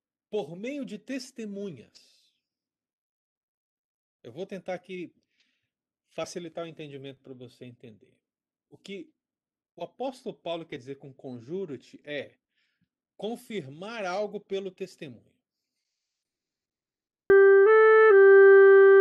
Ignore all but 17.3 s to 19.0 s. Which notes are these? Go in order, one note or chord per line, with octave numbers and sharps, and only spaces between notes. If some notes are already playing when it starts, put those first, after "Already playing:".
Already playing: G4
A4
G4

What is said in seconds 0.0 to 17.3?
por meio de testemunhas. Eu vou tentar aqui facilitar o entendimento para você entender. O que o apóstolo Paulo quer dizer com conjuro-te é confirmar algo pelo testemunho.